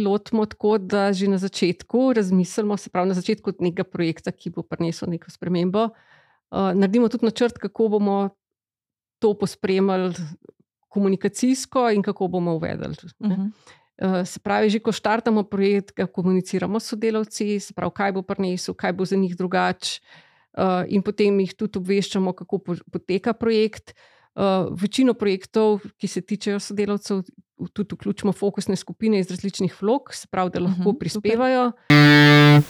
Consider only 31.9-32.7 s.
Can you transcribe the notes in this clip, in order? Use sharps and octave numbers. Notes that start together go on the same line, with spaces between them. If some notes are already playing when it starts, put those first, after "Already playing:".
Already playing: D3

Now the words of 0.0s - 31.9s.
lotimo tako, da že na začetku razmislimo, se pravi na začetku nekega projekta, ki bo prinesel neko spremembo. Uh, naredimo tudi načrt, kako bomo to pospremili komunikacijsko in kako bomo uvedli. Uh -huh. uh, se pravi, že ko štartamo projekt, ga komuniciramo s sodelavci, se pravi, kaj bo prinesel, kaj bo za njih drugače. Uh, in potem jih tudi obveščamo, kako poteka projekt. Uh, večino projektov, ki se tičejo sodelavcev, tudi vključimo fokusne skupine iz različnih vlog, se pravi, da lahko uh mhm, -huh, prispevajo.